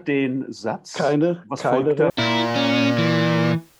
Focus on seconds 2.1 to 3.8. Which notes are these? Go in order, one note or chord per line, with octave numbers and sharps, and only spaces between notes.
A#2 E4
C#4
E3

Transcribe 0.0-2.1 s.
den Satz. Keine, Was keine folgt Reaktion.